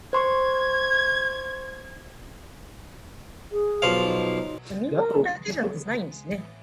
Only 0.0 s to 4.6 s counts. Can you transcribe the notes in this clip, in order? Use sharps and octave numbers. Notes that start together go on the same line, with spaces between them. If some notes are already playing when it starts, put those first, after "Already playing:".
C5 C6 C#6 G#6
G#4
B1 F3 F5
D#4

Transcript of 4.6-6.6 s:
日本だけじゃないんですね。